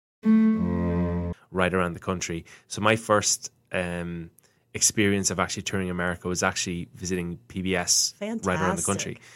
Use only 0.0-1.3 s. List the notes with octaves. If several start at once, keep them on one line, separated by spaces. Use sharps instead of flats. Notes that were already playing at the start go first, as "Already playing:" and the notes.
A3
F2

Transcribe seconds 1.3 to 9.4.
right around the country. So my first um, experience of actually touring America was actually visiting PBS right around the country.